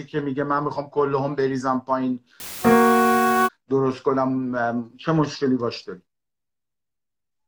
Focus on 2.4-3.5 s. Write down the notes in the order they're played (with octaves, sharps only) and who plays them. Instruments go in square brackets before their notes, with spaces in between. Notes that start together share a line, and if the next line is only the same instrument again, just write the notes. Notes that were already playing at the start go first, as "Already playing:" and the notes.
[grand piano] A#3 [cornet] F#4